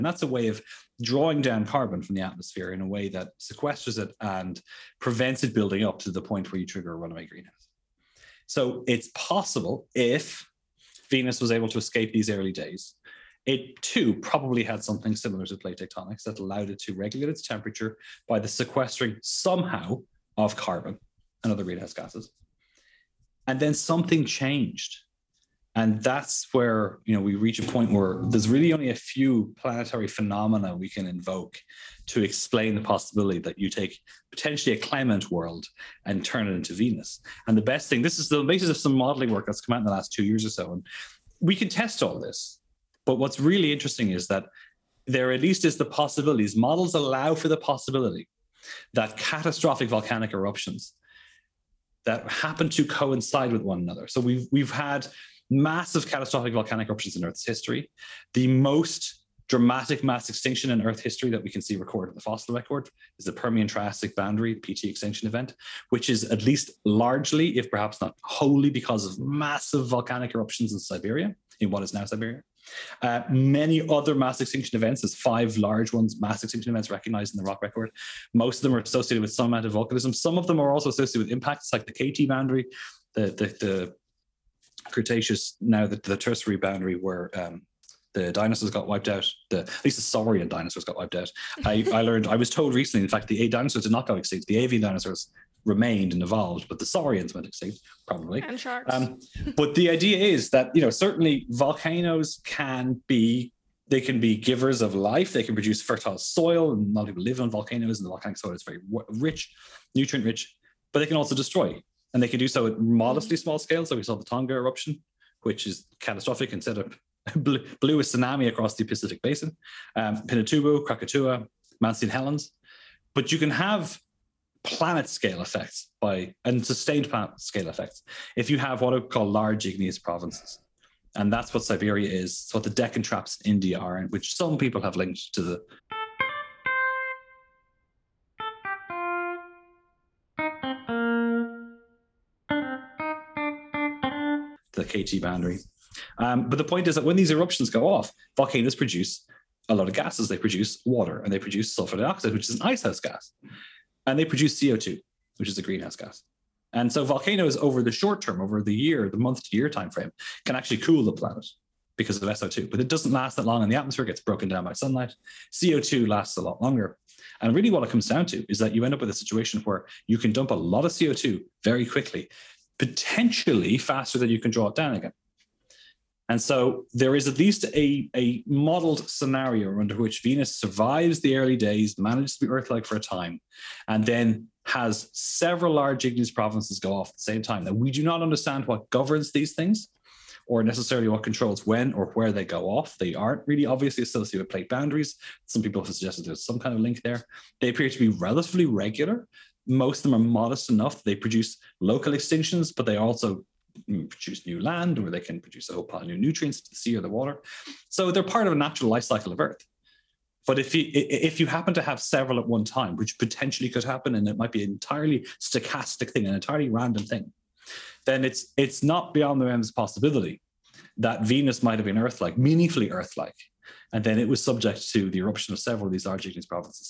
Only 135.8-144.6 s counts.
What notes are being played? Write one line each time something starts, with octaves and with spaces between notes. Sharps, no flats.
A4
C5
D5
C5
A4
G4
F4
D#4
C4
A#3
D4
C4
D#4
D4
D4
C4
D4